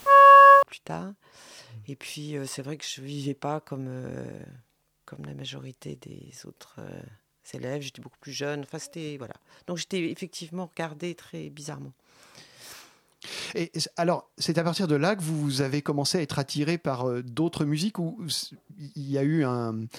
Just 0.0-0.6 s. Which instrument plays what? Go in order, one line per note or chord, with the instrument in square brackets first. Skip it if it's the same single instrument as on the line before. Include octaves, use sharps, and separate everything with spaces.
[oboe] C#5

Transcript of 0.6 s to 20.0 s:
plus tard. Et puis euh, c'est vrai que je vivais pas comme, euh, comme la majorité des autres euh, élèves. J'étais beaucoup plus jeune. Enfin, c'était. Voilà. Donc j'étais effectivement regardée très bizarrement. Et alors, c'est à partir de là que vous avez commencé à être attiré par euh, d'autres musiques ou il y a eu un,